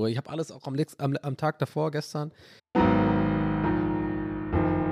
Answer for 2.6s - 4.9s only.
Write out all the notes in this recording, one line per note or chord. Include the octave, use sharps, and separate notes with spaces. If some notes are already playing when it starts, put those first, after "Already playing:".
G#1 G#2 D#3 F#3 B3
A#1 G#2 D#3
F#1 F2 D#3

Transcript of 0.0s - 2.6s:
Ich habe alles auch am, am, am Tag davor gestern